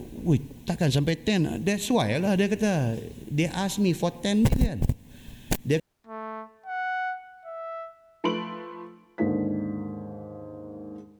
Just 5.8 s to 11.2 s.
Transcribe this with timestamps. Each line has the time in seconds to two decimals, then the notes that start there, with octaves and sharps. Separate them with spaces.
6.07 A3
6.66 F#5
7.45 E5
8.24 F3 A3 B4 C6 D7 F#7
9.18 D#2 G#2 D3 A#3 B6